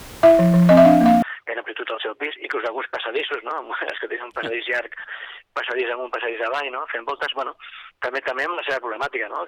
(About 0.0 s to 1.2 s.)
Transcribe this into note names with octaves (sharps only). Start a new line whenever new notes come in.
E4 E5
F3
F3
C4 D#5
E5
D4 F5
A#3 F5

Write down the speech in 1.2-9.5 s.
gaire amplitud al seu pis, inclús alguns passadissos, no? els que tenen un passadís llarg, passadís amunt, passadís avall, no? fent voltes, bueno, també també amb la seva problemàtica, no?